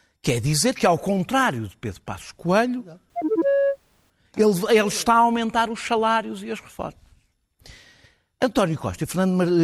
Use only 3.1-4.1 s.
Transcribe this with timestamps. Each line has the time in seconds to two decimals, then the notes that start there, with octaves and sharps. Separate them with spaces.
3.16 F5
3.23 D#4
3.30 A4
3.37 E4
3.43 C#5